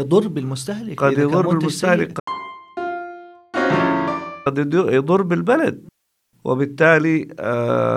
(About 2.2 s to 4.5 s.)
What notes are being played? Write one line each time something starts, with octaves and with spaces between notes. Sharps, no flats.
C6
F4
C4 C#4 D#4 F4 F#4
E2 A2 D3 F3 C#4
D5